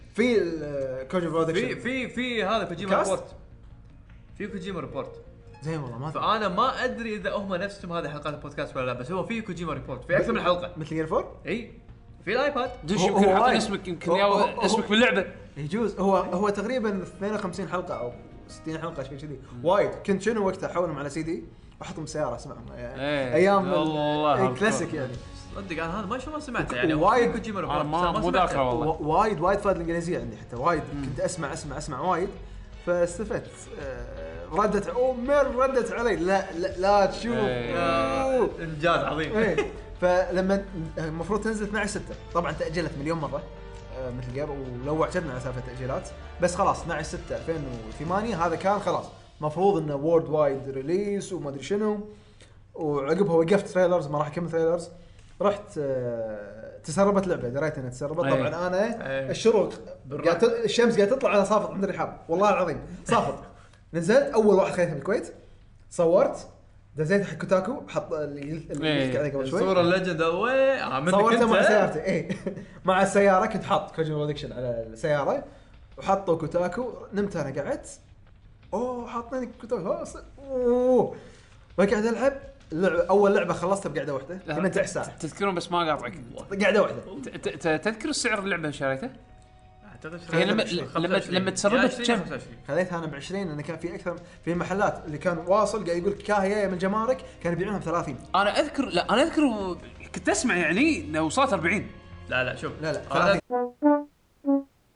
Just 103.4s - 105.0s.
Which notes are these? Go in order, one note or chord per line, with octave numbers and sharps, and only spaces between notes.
B3
D4
C#4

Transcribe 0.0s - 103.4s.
في ال- Koji Production في في في هذا Kojima؟ Report في Kojima Report زين والله ما أدري. فأنا ما أدري إذا هم نفسهم هذه حلقات البودكاست ولا لا بس هو في Kojima Report في أكثر من حلقة. Metal Gear 4 إي. في الآيباد. دش هو- يمكن هو. اسمك يمكن هو- يا هو- هو- اسمك باللعبة. يجوز. هو هو تقريبا 52 حلقة أو 60 حلقة شيء كذي. وايد. كنت شنو وقتها؟ احولهم على سي دي. وأحطهم بالسياره اسمعهم إيه. أيام والله ال- هارد كلاسيك. يعني. صدق أنا هذا ما شو ما سمعته يعني. وايد- كوجيما أنا ريبورت ما- بس مو سمعته. ذاكره والله. و- وايد وايد فائده الإنجليزية عندي حتى. وايد. كنت اسمع اسمع أسمع وايد. فاستفدت. آه، ردت اوه مير ردت علي. لا لا, لا تشوف. آه، إنجاز عظيم. إيه. فلما المفروض تنزل 12 6 طبعا تاجلت مليون مرة آه، Metal Gear ولو اعتدنا على سالفة التأجيلات. بس خلاص 12 6 2008 هذا كان خلاص. مفروض إنه worldwide release وما أدري شنو. وعقبها وقفت trailers ما راح أكمل trailers رحت آه، تسربت لعبة دريت إنها تسربت. أي. طبعا أنا أي. الشروق الشمس قاعد تطلع أنا صافط عند الرحاب والله العظيم صافط. نزلت أول واحد خذيتها بالكويت صورت. دزيت حق Kotaku حط اللي. قلت عليه قبل شوي. الصورة ال legend اوي عامل صورته مع سيارتي. اي مع السيارة كنت حاط Koji Production على السيارة وحطوا Kotaku. نمت أنا قعدت. أوه حاطين كوتاكو. أوه وقاعد ألعب. لعبة أول لعبة خلصتها بقعدة واحدة. 18 ساعه تذكرون بس ما اقاطعك قعدة واحدة. تذكر سعر اللعبة اللي شريته؟ اعتقد هي لما- لما- لما تسربت كم؟ خذيتها أنا ب 20 لأن كان في أكثر في محلات اللي كان واصل قاعد يقول لك جاية من الجمارك كان يبيعونها ب 30 أنا اذكر لا أنا أذكر كنت أسمع يعني انه وصلت 40 لا لا شوف لا، لا، أنا 30.